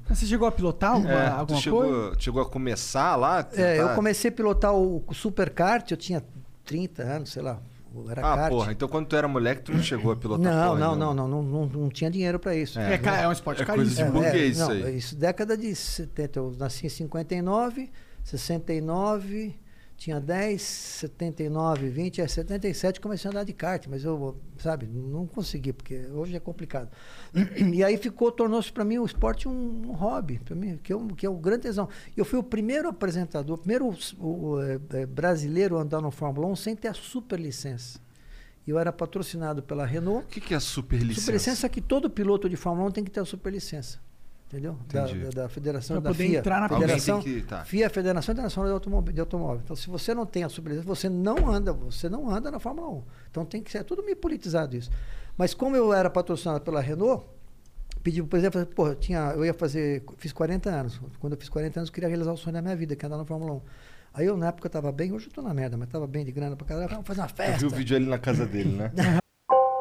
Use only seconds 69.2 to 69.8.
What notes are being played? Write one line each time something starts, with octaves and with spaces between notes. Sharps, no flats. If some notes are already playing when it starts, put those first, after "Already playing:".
C5 G5 C6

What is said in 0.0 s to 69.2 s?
Mas Você chegou a pilotar alguma, É, alguma chegou, coisa? chegou a começar lá? É, eu tentar- comecei a pilotar o Superkart, eu tinha 30 anos, sei lá. Era Ah, kart. porra, então quando tu era moleque, tu não chegou a pilotar Não, porra não, não, não, não, não, não tinha dinheiro para isso. É, ca- é um esporte É coisa de caríssimo. burguês. não, isso aí. isso década de 70. Eu nasci em 59, 69, tinha 10, 79, 20, é 77 comecei a andar de kart, mas eu, sabe, não consegui, porque hoje é complicado. E aí ficou, tornou-se para mim o esporte um, um hobby, para mim, que, eu, que é o grande tesão. Eu fui o primeiro apresentador, o primeiro o, o, é, é, brasileiro a andar no Fórmula 1 sem ter a super licença. Eu era patrocinado pela Renault. O que, que é superlicença? Superlicença é que todo piloto de Fórmula 1 tem que ter a superlicença. Entendeu? Da, da, da Federação Pra da poder FIA. entrar na Federação, que- tá. FIA, Federação Internacional de Automóvel, de Automóvel. Então, se você não tem a superlicença, você não anda, você não anda na Fórmula 1. Então tem que ser é tudo meio politizado isso. Mas como eu era patrocinado pela Renault, pedi pro presidente, pô, eu tinha, eu ia fazer, fiz 40 anos. Quando eu fiz 40 anos, eu queria realizar o sonho da minha vida, que é andar na Fórmula 1. Aí eu, na época, eu tava bem, hoje eu tô na merda, mas tava bem de grana pra caralho, vamos fazer uma Eu festa. vi o vídeo ali na casa dele, né?